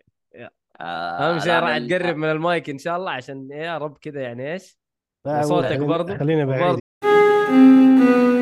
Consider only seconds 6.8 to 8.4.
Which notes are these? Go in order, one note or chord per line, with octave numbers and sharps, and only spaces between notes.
G#4
C4
B3